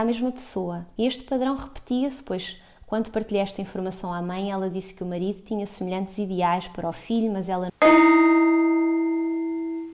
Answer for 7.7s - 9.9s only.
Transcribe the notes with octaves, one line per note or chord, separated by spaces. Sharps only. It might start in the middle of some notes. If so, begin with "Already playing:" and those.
D#4 E4 C7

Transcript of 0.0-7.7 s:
a mesma pessoa e este padrão repetia-se, pois quando partilhei esta informação à mãe, ela disse que o marido tinha semelhantes ideais para o filho, mas ela